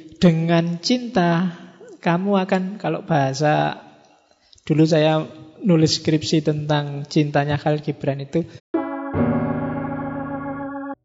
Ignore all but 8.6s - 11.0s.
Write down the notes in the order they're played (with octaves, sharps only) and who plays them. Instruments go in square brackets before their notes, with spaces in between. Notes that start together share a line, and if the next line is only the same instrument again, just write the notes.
[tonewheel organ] C#4 [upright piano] E4
[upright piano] G#1 D#2 B2